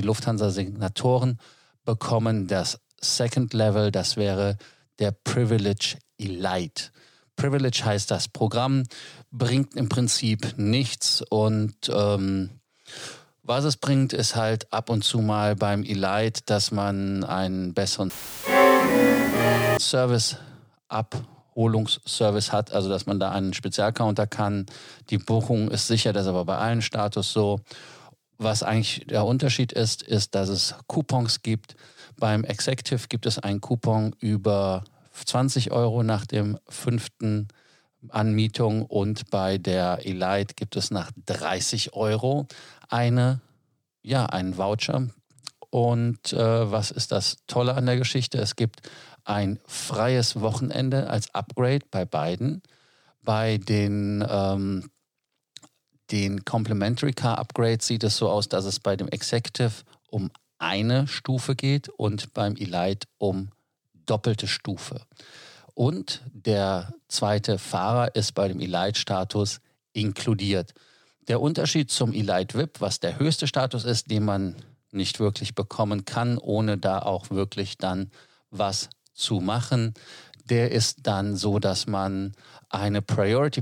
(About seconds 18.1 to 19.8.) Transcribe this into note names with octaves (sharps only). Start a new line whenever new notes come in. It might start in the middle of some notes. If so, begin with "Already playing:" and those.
C4 F#4 G4 A4 C#5
D#2 B2 A3 C#4 B4
D#2 A#2 G4 G#4 D5 D#5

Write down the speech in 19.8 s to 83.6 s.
Service Abholungsservice hat, also dass man da einen Spezialcounter kann. Die Buchung ist sicher, das ist aber bei allen Status so. Was eigentlich der Unterschied ist, ist, dass es Coupons gibt. Beim Executive gibt es einen Coupon über 20 Euro nach dem fünften Anmietung und bei der Elite gibt es nach 30 Euro eine, ja, einen Voucher. Und äh, was ist das Tolle an der Geschichte? Es gibt ein freies Wochenende als Upgrade bei beiden. Bei den, ähm, den Complementary Car Upgrades sieht es so aus, dass es bei dem Executive um eine Stufe geht und beim Elite um doppelte Stufe. Und der zweite Fahrer ist bei dem Elite-Status inkludiert. Der Unterschied zum Elite VIP, was der höchste Status ist, den man nicht wirklich bekommen kann, ohne da auch wirklich dann was zu machen, der ist dann so, dass man eine Priority